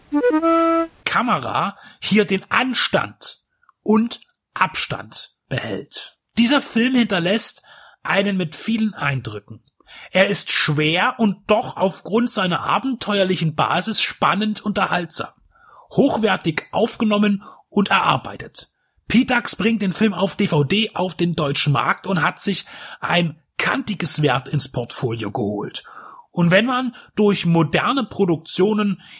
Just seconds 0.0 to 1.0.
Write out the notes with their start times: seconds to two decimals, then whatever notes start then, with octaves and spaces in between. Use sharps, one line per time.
0.12 D4
0.22 B4
0.32 D#4
0.41 E4